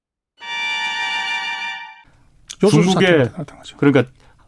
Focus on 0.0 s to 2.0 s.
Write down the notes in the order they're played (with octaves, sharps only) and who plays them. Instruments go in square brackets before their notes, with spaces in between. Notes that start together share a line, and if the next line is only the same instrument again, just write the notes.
[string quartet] G5 A5 A#5 D6 F#6